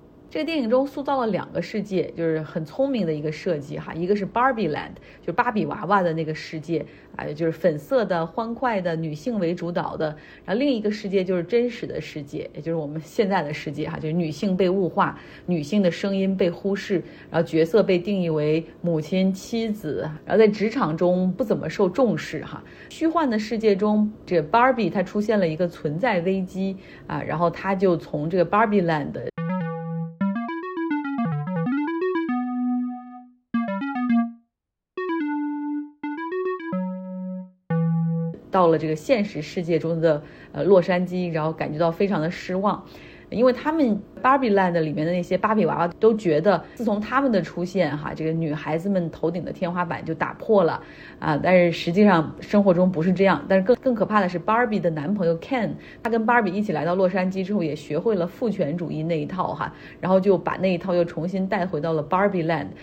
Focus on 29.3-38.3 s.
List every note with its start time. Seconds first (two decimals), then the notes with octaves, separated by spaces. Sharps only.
29.38 E3
29.49 F#3
29.61 E3
30.21 G3
30.35 A#3
30.48 E4
30.63 F#4
30.77 E4
30.91 D4
31.04 C#4
31.18 A#3
31.25 E3
31.32 D3
31.47 F#3
31.56 E3
31.66 B3
31.72 C#4
31.77 D4
31.87 E4
32.01 F#4
32.15 E4
32.29 B3
33.54 A#3
33.68 G3
33.81 C#4
33.95 B3
34.09 A#3
34.97 F#4
35.09 E4
35.20 D4
36.03 D4
36.17 E4
36.32 F#4
36.45 F#4
36.60 E4
36.72 F#3
37.70 E3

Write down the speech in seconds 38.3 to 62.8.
到了这个现。现实世界中的呃洛杉矶，然后感觉到非常的失望。因为他们 Barbie Land 里面的那些芭比娃娃都觉得，自从他们的出现，哈，这个女孩子们头顶的天花板就打破了，啊，但是实际上生活中不是这样。但是更更可怕的是，Barbie 的男朋友 Ken，他跟 Barbie 一起来到洛杉矶之后，也学会了父权主义那一套，哈，然后就把那一套又重新带回到了 Barbie Land，